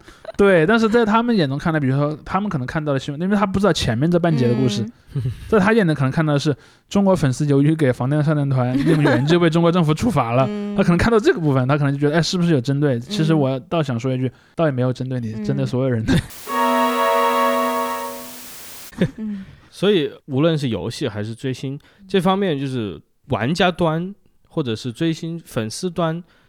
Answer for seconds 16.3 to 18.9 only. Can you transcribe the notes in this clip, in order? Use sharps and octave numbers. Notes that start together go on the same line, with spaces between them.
B3 A#4 C#5 E5 A#5